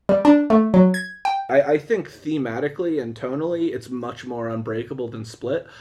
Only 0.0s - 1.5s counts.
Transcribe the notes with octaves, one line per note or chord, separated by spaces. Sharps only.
G3
D4
A3
F#3
G#6
G5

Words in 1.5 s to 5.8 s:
I, I think thematically and tonally, it's much more unbreakable than Split.